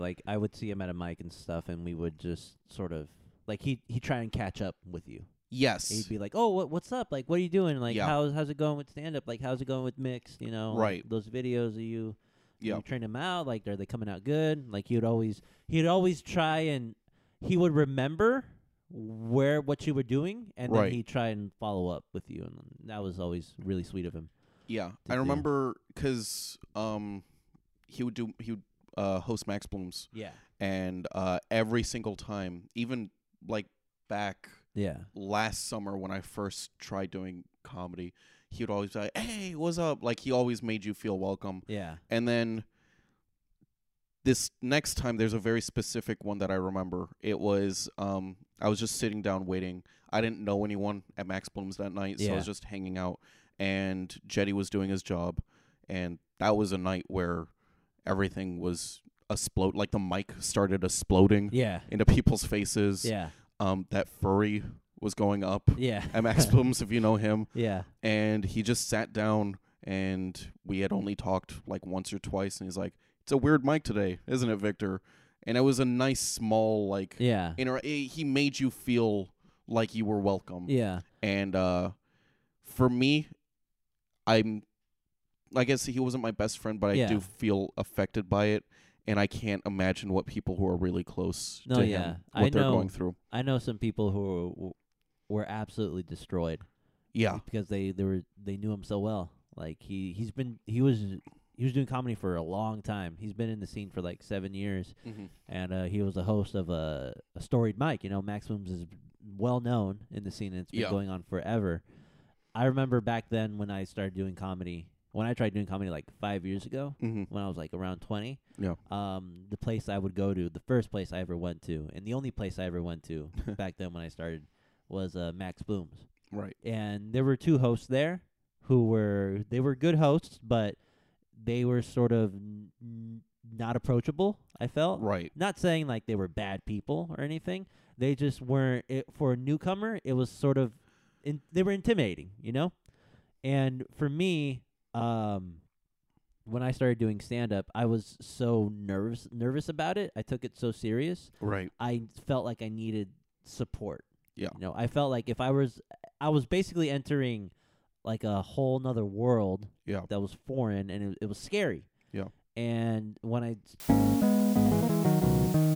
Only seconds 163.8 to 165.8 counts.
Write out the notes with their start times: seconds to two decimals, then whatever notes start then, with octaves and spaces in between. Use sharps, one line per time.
163.89 G#1 G#2 A#3 C#4
164.22 G#3 B3
164.56 G#1 G#2 G#3 B3
164.66 A#3
164.71 E3 G#3
164.83 A#3
164.89 E3 G#3
165.05 D#3 F#3
165.21 C#2 B2 D#3 F#3
165.54 D#3